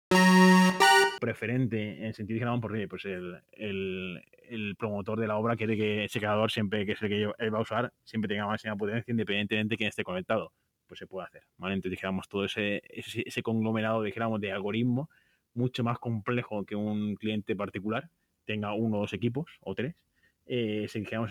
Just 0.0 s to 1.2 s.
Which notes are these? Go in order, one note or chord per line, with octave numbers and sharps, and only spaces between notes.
F#3 A#5
G4 A#5 F#6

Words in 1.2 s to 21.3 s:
preferente, en el sentido, dijéramos, porque pues el, el, el, promotor de la obra quiere que ese cargador, siempre que es el que él va a usar, siempre tenga máxima potencia, independientemente de quién esté conectado pues se puede hacer. ¿vale? Entonces, dijéramos, todo ese, ese, ese conglomerado, dijéramos, de algoritmo, mucho más complejo que un cliente particular tenga uno o dos equipos o tres, eh, es digamos,